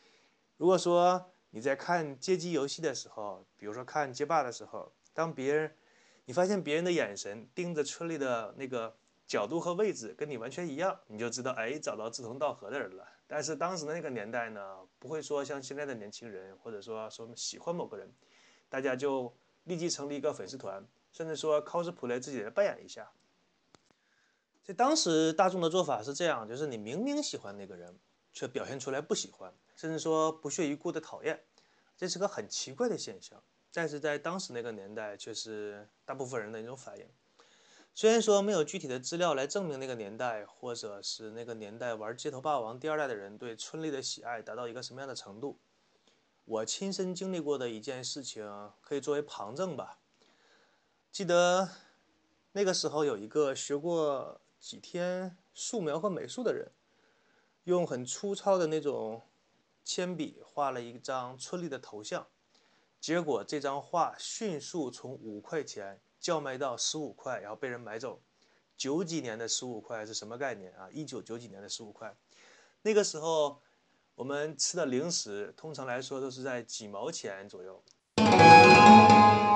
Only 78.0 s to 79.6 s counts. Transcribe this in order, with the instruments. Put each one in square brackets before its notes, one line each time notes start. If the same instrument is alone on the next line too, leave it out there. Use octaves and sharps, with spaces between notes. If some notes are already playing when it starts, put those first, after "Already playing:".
[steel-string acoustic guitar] A3
G#3
F#3
[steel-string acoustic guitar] E3 [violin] G#5
[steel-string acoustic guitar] F#3
G#3
A3
G#3
A3
G#3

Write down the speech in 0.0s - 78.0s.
如果说你在看街机游戏的时候，比如说看街霸的时候，当别人你发现别人的眼神盯着村里的那个。角度和位置跟你完全一样，你就知道哎，找到志同道合的人了。但是当时的那个年代呢，不会说像现在的年轻人，或者说说喜欢某个人，大家就 立即成立一个粉丝团，甚至说 cosplay 自己来扮演一下。在当时大众的做法是这样，就是你明明喜欢那个人，却表现出来不喜欢，甚至说不屑一顾的讨厌，这是个很奇怪的现象。但是在当时那个年代，却是大部分人的一种反应。虽然说没有具体的资料来证明那个年代，或者是那个年代玩《街头霸王》第二代的人对春丽的喜爱达到一个什么样的程度，我亲身经历过的一件事情可以作为旁证吧。记得那个时候有一个学过几天素描和美术的人，用很粗糙的那种铅笔画了一张春丽的头像，结果这张画迅速从五块钱。叫卖到十五块，然后被人买走。九几年的十五块是什么概念啊？一九九几年的十五块，那个时候我们吃的零食通常来说都是在几毛钱左右，